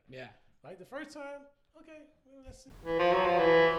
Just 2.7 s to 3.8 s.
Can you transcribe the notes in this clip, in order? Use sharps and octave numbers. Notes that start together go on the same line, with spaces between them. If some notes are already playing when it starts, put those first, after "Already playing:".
E3
F3
F#3
F3
E3